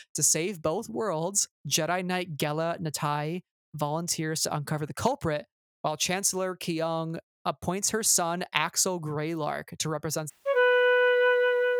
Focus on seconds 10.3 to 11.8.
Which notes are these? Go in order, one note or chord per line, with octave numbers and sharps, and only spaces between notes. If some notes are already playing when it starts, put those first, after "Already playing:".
C#5
B4